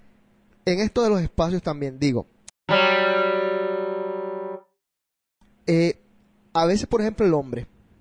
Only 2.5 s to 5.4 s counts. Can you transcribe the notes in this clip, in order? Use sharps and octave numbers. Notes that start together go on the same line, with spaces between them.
F#3 G3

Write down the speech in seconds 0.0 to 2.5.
En esto de los espacios también, digo,